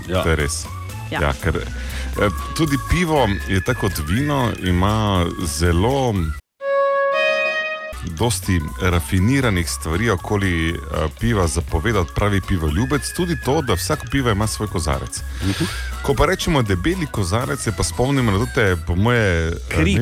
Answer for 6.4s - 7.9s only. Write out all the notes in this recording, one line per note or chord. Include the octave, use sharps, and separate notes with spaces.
C#5
D#5